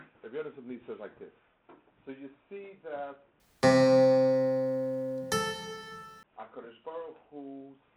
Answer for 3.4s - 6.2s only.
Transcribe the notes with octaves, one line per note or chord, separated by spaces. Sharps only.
C3
A4